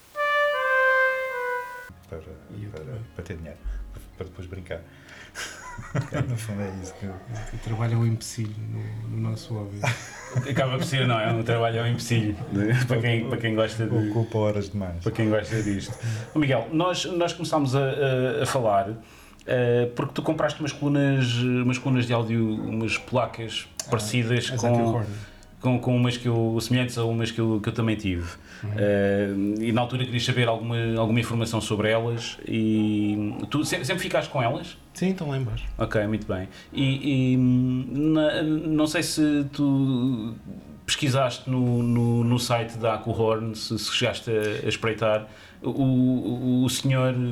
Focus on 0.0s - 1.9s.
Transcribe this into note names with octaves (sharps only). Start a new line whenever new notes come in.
D5
C5
B4